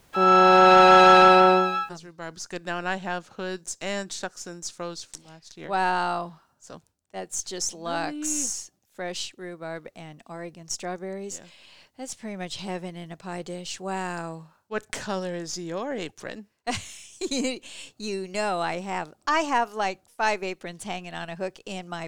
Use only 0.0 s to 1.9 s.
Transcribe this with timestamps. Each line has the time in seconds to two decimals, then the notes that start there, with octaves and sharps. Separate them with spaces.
0.18 F#3 G#5 E6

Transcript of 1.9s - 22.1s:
'cause rhubarb's good now, and I have hoods and Shuksans froze from last year. Wow. So That's just? Lux. Fresh rhubarb and Oregon strawberries. Yeah. That's pretty much heaven in a pie dish. Wow. what color is your apron? you, you know I have I have like five aprons hanging on a hook in my